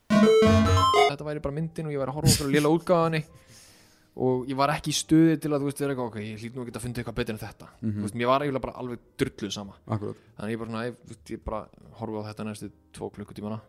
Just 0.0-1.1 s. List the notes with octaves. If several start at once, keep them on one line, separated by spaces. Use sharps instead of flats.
G#3 A3
A4
F#2 A3
F#2 E6
C6
G#4 F5 F#5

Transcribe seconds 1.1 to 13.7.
að þetta væri bara myndin og ég væri að horfa okkur að léla útgáðanni og ég var ekki í stuði til að þú veist eitthvað, ok, ég hlýt nú ekki að funda eitthvað betur en þetta. Þú veist, mér var eiginlega bara alveg drullu sama. Akkurat. Þannig ég bara svona, ég, veist, ég bara horfa á þetta næstu tvo klukkutímana.